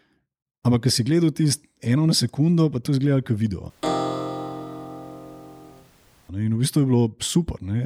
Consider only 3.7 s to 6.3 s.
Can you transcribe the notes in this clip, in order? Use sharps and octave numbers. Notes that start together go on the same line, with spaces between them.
F2 C3 D#4 A#4